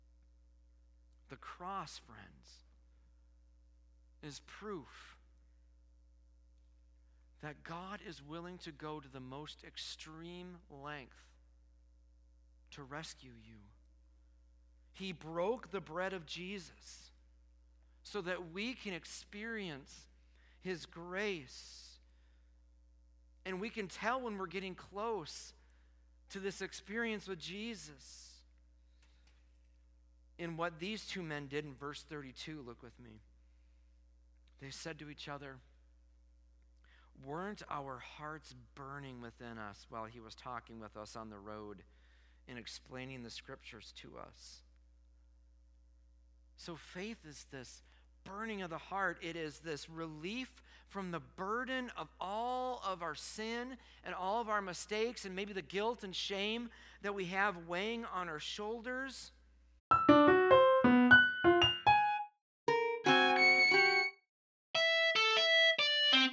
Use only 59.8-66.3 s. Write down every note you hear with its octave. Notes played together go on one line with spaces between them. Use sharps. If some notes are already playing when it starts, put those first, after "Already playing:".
E6
D4
F#4
C5
B3
F#6
F4
F7
G#5
A#4
C4 F#4 G#5
C#7
F#4 G4
E5
A4
E5
D5
C4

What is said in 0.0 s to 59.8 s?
The cross, friends, is proof that God is willing to go to the most extreme length to rescue you. He broke the bread of Jesus so that we can experience His grace. And we can tell when we're getting close to this experience with Jesus. In what these two men did in verse 32, look with me. They said to each other, Weren't our hearts burning within us while he was talking with us on the road and explaining the scriptures to us? So, faith is this burning of the heart. It is this relief from the burden of all of our sin and all of our mistakes and maybe the guilt and shame that we have weighing on our shoulders.